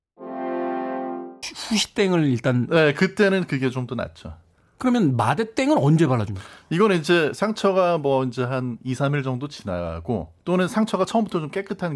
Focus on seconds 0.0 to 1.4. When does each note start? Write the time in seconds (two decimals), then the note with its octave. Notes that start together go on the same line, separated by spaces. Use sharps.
0.19 F3 G3 A3 C4 F4 G4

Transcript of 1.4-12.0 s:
후시 땡을 일단. 네, 그때는 그게 좀 더 낫죠. 그러면 마대땡은 언제 발라줍니까? 이거는 이제 상처가 뭐 이제 한 2, 3일 정도 지나고 또는 상처가 처음부터 좀 깨끗한